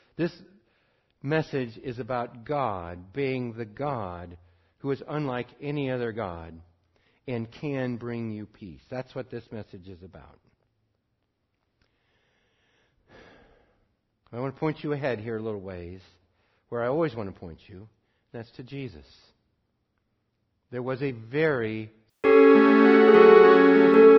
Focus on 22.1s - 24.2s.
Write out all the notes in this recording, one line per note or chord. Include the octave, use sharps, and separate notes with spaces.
C#4 G4 A4
A3
F#4
G#4
F#3 G4 A4
C#4
A3
A4